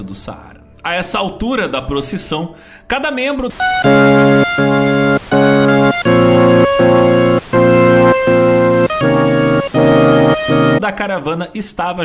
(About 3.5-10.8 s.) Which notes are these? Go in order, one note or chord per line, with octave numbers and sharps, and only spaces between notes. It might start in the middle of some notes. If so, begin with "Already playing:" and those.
F#5
C#3 G#3 C#4 F5
C#3 G#3 C#4
C#3 G#3 C#4 F#5
F5
A#2 F3 C4 C#5
A#2 F3 C4
A#2 F3 C4 C5
A#2 F3 C4
D#5
C3 D#3 A#3 C#4 C#5
C3 D#3 A#3 C#4 D#5
C3 D#3 A#3 C#4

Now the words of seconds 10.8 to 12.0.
da caravana estava